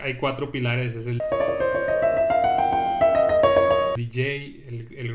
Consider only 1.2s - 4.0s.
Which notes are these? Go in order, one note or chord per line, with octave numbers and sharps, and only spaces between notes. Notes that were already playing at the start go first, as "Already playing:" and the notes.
Already playing: D#5
C#5
D5
C#5
C5
C#5
D#5
E5
E5
F5
F#5
G5
G5
E5
D#5
D#5
C#5
C#5
C#5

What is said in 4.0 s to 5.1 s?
DJ, el, el